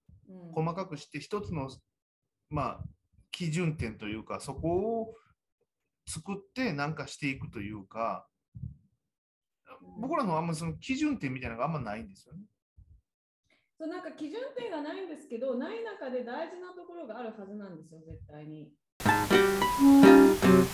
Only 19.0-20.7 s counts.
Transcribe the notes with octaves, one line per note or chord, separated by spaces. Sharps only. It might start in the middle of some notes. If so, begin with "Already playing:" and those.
G#2 A5
G3 F#4 G4
B5
C#4
G3 D#4 F4
F#2 C3 F#3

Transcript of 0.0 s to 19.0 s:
うん細かくして一つのまあ基準点というかそこを作ってなんかしていくというか僕らのあんまその基準点みたいなのがあんまないんですよね。そうなんか基準点がないんですけど、ない中で大事なところがあるはずなんですよ、絶対に。